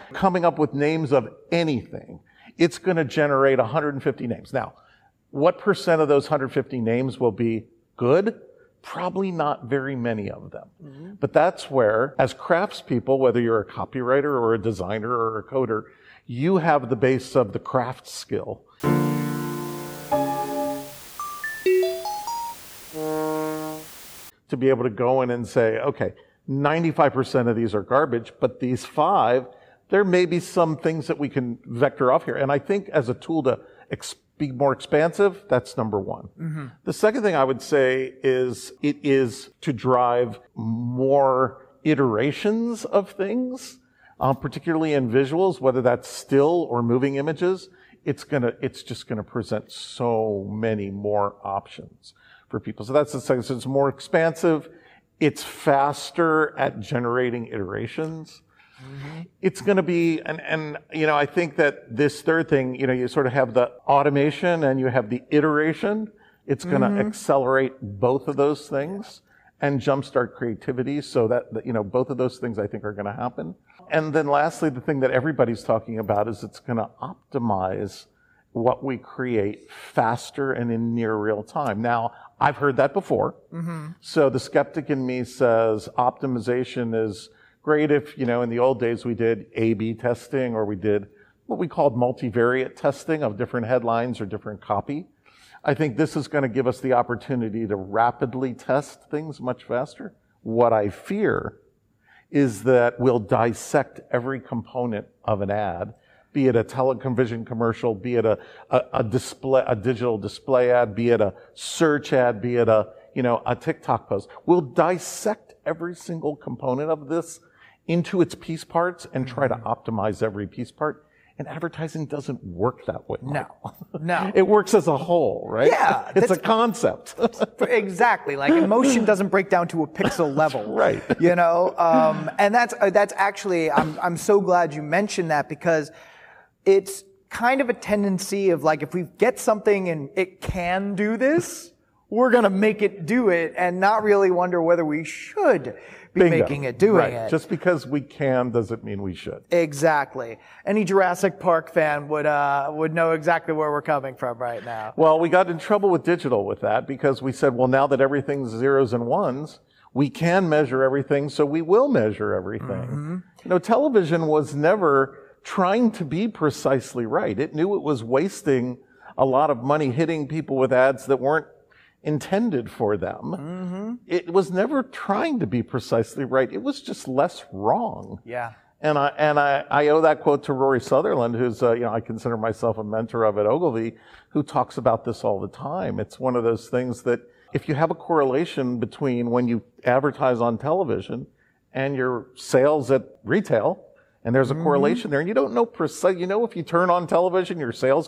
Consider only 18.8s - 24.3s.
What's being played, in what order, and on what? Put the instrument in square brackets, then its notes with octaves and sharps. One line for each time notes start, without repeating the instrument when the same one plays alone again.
[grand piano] D3 F3 A#3
[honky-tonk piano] C#3 D5 G#5
[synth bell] D6
A6
F#4
E5
G#5
A#5
[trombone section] D#3